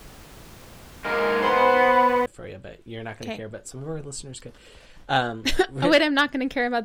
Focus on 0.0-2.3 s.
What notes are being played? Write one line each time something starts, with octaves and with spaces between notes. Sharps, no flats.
G#3 A#3 D#4 A#4
B3 B4 C5